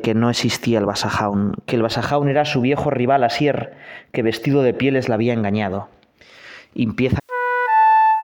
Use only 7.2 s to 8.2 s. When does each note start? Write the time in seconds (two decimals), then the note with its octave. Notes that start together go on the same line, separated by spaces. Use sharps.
7.31 B4
7.68 A5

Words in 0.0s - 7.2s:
que no existía el Basajaun, que el Basajaun era su viejo rival Asier, que vestido de pieles la había engañado. empieza